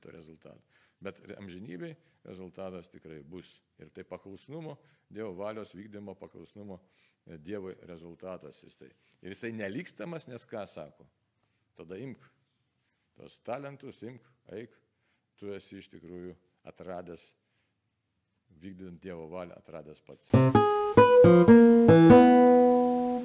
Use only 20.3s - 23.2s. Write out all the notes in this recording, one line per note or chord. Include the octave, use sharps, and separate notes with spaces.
C3
G#4
B4
F3
A#3
E3
B3